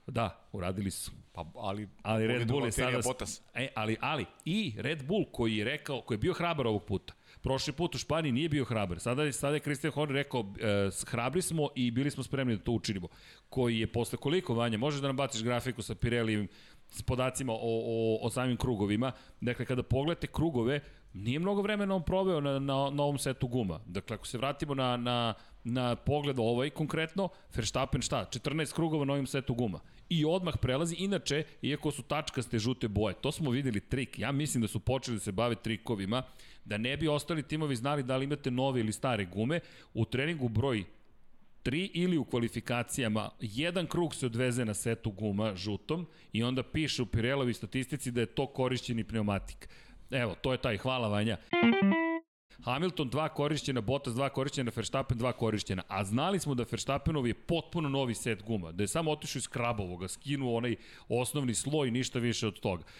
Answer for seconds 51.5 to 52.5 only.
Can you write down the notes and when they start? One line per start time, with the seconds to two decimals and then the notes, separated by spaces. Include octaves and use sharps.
51.53 F4
51.63 A#3
51.72 G4
51.82 G3
51.91 E4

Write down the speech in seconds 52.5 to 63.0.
Hamilton dva korišćena, Bottas dva korišćena, Verstappen dva korišćena. A znali smo da Verstappenov je potpuno novi set guma, da je samo otišao iz krabovoga, skinuo onaj osnovni sloj, ništa više od toga.